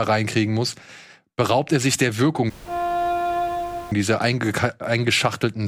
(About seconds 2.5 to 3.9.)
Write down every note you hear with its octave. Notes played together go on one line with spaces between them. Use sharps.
F4